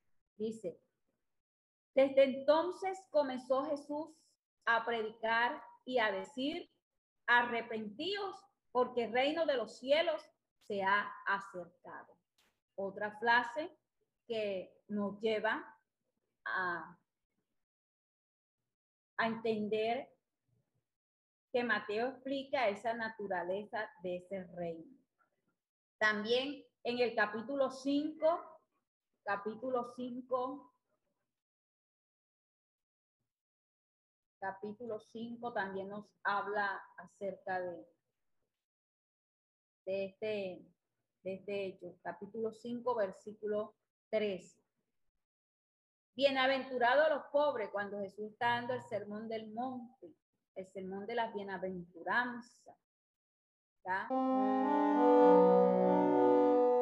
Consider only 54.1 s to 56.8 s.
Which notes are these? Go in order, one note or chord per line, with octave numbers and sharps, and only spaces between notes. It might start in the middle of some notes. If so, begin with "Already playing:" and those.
Already playing: C4
G#3
D4
B3
F#3
B2
D4
B3